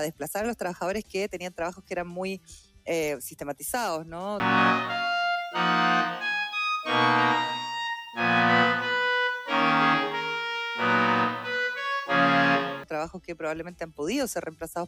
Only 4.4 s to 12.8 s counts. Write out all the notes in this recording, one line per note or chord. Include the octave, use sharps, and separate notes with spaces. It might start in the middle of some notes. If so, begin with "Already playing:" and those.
Already playing: A#2 F#3 C#4
D#5
F5
F3 A#3 D#4 F#5
G#5
D#6
B2 A#3 D#4 C#6
A#5
A#2 F3 B3 G#5
B4
B4
D#3 A#3 C#4 A#4
G#4
A#4
A#2 F#3 B3 D#4
B4
C#5
C#3 F3 A#3 C#4 G#4